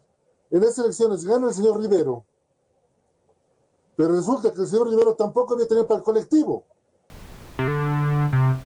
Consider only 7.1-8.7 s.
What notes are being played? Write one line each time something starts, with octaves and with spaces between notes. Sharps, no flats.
C3
D3
C3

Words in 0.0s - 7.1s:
En esas elecciones gana el señor Rivero, pero resulta que el señor Rivero tampoco había tenido para el colectivo